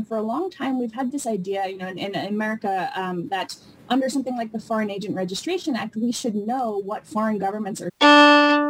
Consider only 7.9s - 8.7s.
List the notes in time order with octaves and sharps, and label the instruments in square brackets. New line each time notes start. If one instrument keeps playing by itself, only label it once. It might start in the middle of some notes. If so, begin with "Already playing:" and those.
[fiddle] D4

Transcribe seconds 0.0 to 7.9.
For a long time, we've had this idea, you know, in, in America um, that under something like the Foreign Agent Registration Act, we should know what foreign governments are